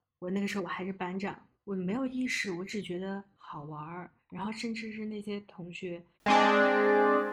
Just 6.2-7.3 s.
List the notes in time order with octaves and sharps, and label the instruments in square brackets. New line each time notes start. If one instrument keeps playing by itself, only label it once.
[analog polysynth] G#3 C4 D4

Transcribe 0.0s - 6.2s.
我那个时候我还是班长，我没有意识，我只觉得好玩儿。然后甚至是那些同学，